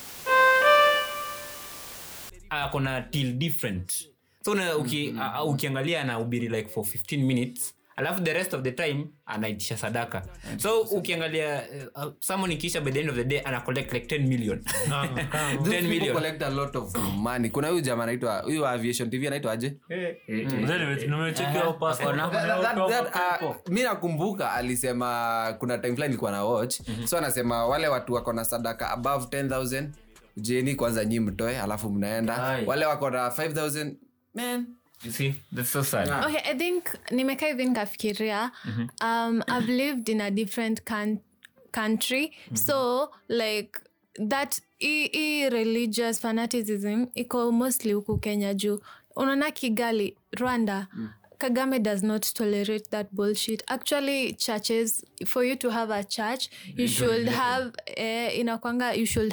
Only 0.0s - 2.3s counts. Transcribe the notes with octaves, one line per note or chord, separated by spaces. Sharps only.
C5
D5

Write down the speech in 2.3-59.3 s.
akona till different. So una, uki, a- ukiangalia anahubiri like for 15 minutes alafu the rest of the time anaitisha sadaka. So ukiangalia uh, uh, someone ikiisha by the end of the day ana collect like 10 million. 10 Those people million. collect a lot of money. Kuna huyu jamaa anaitwa huyu aviation tv anaitwa aje? That- that, uh, mi nakumbuka alisema kuna time fulani ilikuwa na watch. So anasema wale watu wako na sadaka above 10000 jeni kwanza nyi mtoe alafu mnaenda. Aye. wale wako na 5000 man you see? That's so sad. Okay i think nimekaa hivi nikafikiria um, i've lived in a different can- country. So like that i, i religious fanaticism iko mostly huku kenya juu. Unaona kigali rwanda kagame does not tolerate that bullshit. Actually churches for you to have a church you should have eh, inakwanga you should